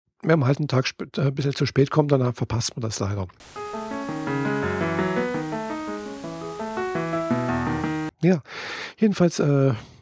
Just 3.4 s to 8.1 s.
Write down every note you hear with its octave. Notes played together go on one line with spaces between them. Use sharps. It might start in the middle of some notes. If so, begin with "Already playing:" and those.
G#4
A3
C#4
D#3
C#3
G#3
F#2
E3
F#3
B3
D#3
A3
D#4
G#3
C#4
E3
G#4
A3
F#4
E3
E4
B2
E2
D#3
D#3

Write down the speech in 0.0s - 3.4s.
wenn man halt einen Tag äh, ein bisschen zu spät kommt, dann verpasst man das leider.